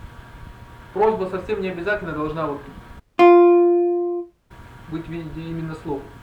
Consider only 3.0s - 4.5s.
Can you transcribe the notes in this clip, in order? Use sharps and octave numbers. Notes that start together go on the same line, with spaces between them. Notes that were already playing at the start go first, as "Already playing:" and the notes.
F4